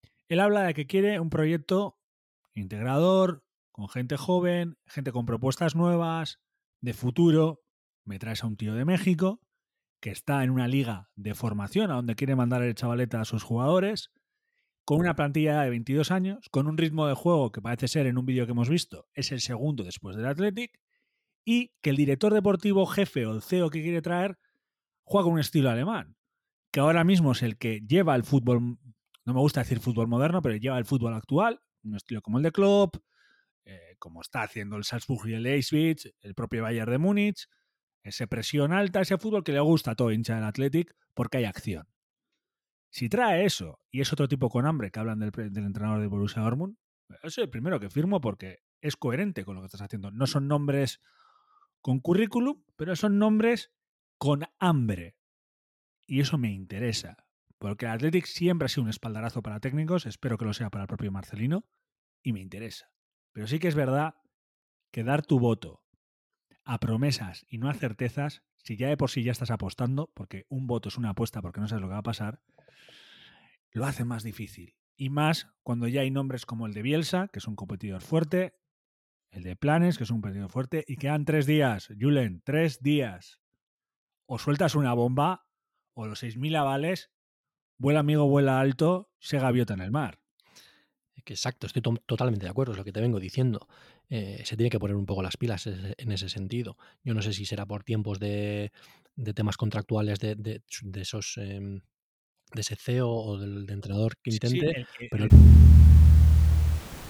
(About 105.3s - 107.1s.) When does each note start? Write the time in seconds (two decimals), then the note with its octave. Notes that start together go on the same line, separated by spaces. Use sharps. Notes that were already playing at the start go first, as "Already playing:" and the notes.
105.31 A#1 D#2 B2 G#3